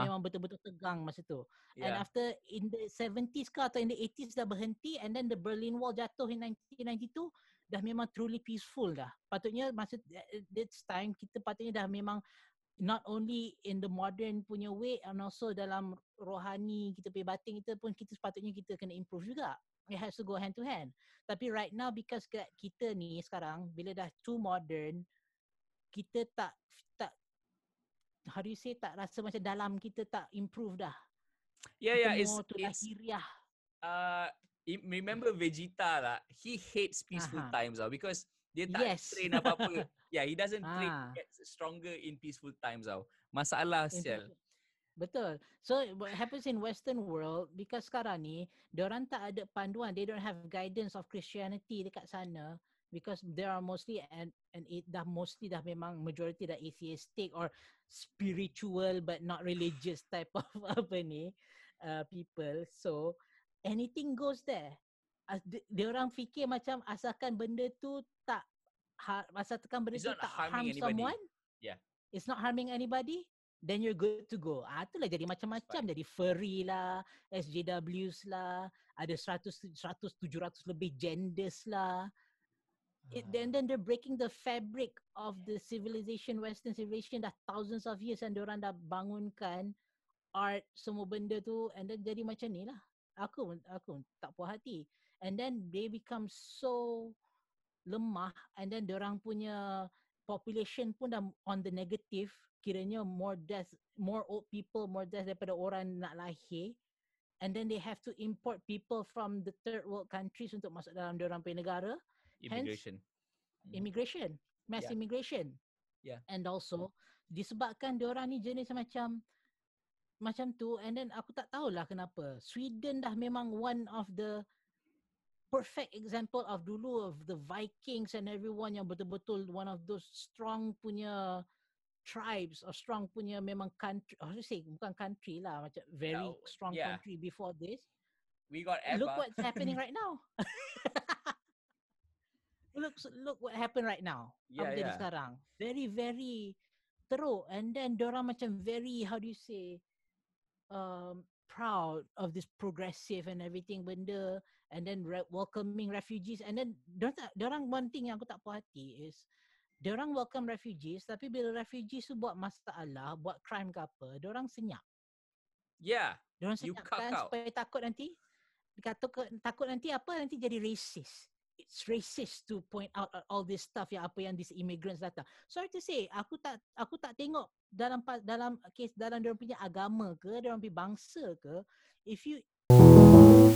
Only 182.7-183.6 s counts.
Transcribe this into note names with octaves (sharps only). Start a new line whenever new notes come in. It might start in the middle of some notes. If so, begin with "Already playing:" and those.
Already playing: B2
E2
G#3
A2
B3